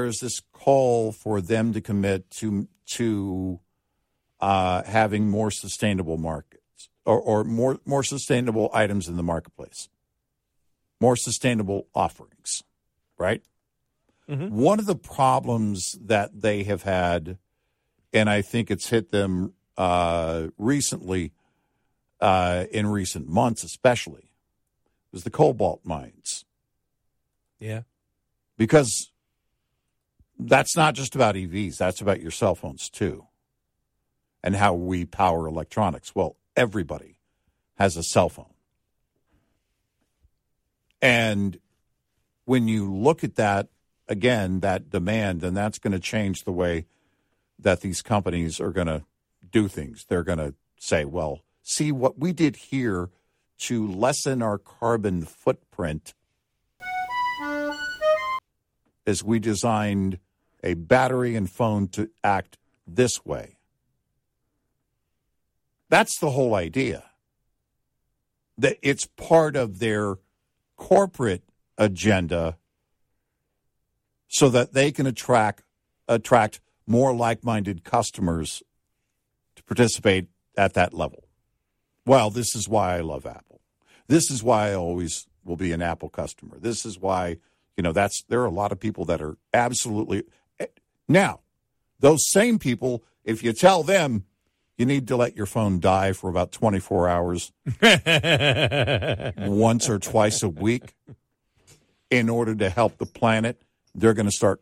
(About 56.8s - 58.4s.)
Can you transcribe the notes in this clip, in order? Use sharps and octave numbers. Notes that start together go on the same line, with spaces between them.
F#5
B5
D4
F#6
D#5
C6